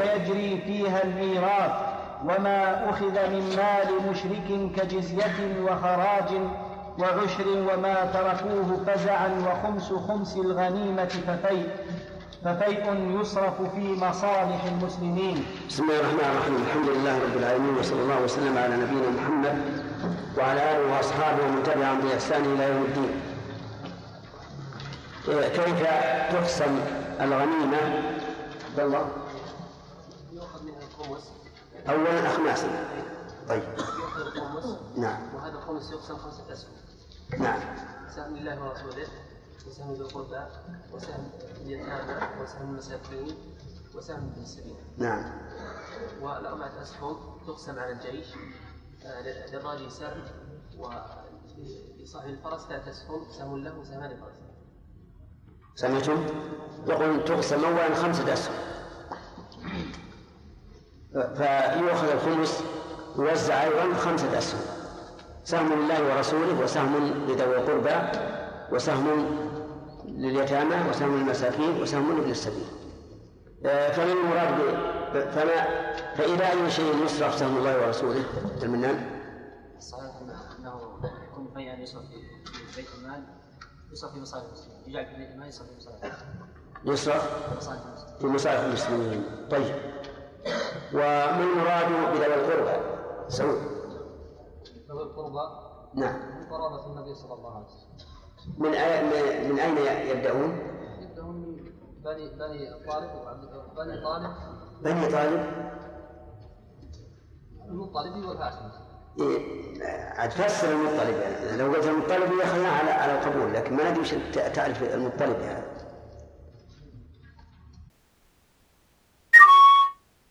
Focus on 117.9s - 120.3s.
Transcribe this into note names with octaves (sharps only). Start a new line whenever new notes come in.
A#6
D6
C#6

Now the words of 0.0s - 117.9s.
ويجري فيها الميراث وما أخذ من مال مشرك كجزية وخراج وعشر وما تركوه فزعا وخمس خمس الغنيمة ففيء ففيء يصرف في مصالح المسلمين. بسم الله الرحمن الرحيم. الحمد لله رب العالمين وصلى الله وسلم على نبينا محمد وعلى آله وأصحابه ومن تبعهم بإحسان إلى يوم الدين. إيه، كيف تقسم الغنيمة؟ عبد الله اولا اخماسا طيب. نعم. وهذا الخمس يقسم خمسة أسهم. نعم. سهم لله ورسوله وسهم ذي القربى وسهم اليتامى وسهم المساكين وسهم ابن السبيل. نعم. والأربعة أسهم تقسم على الجيش. آه، للراجل سهم ولصاحب الفرس ثلاث أسهم سهم له وسهمان للفرس سمعتم؟ يقول تقسم اولا خمسة أسهم. فيؤخذ الخمس يوزع أيضا خمسه اسهم سهم لله ورسوله وسهم لذوي القربى وسهم لليتامى وسهم للمساكين وسهم لابن السبيل. آه، فما المراد فما فإلى أي شيء يصرف سهم الله ورسوله المنان الصحيح أنه- يكون فيئا يصرف في بيت المال يصرف في مصالح المسلمين. يجعل في بيت المال يصرف في مصالح المسلمين. يصرف؟ في مصالح المسلمين. طيب. وما المراد بذوي القربى؟ سعود. ذوي القربى؟ نعم. من قرابة النبي صلى الله عليه وسلم. من أي- من أين يبدأون؟ يبدأون من بني بني طالب بني طالب. بني طالب. المطلبي والهاشمي إيه، عاد فسر المطلب يعني لو قلت المطلب ياخذها على على القبول لكن ما ندري وش تعرف المطلب هذا